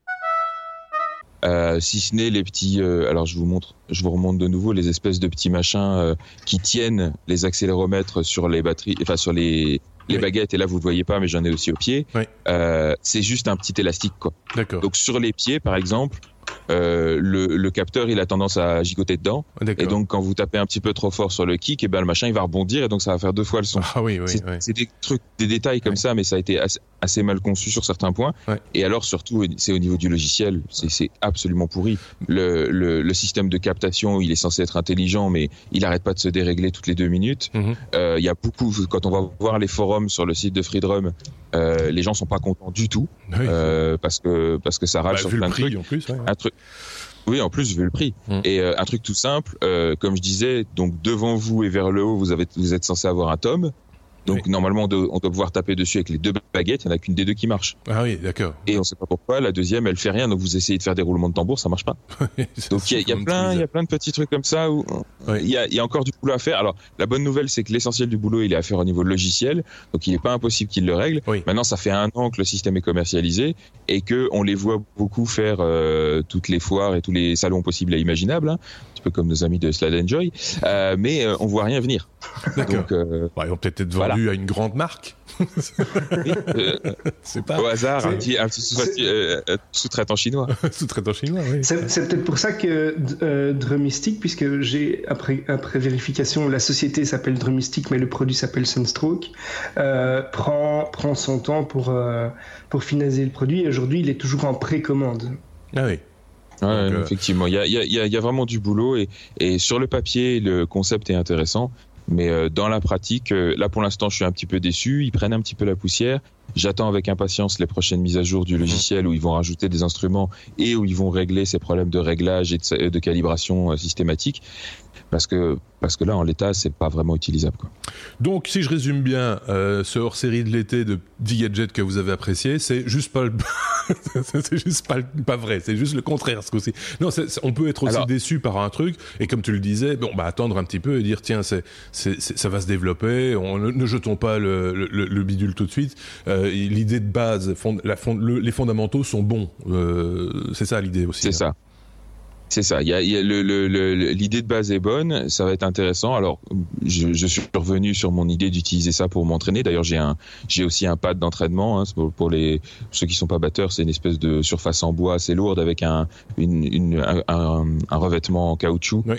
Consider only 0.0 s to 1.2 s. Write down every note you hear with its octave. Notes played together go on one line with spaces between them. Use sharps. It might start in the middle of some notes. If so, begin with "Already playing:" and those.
F#5
E5
D#5
E5